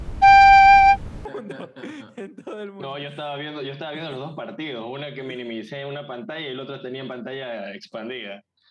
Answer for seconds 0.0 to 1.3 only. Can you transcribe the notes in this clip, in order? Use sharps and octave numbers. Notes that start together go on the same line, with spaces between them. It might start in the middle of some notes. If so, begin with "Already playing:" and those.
G5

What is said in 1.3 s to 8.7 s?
en todo el mundo. No, yo estaba viendo, yo estaba viendo los dos partidos, una que minimicé en una pantalla y el otro tenía en pantalla expandida.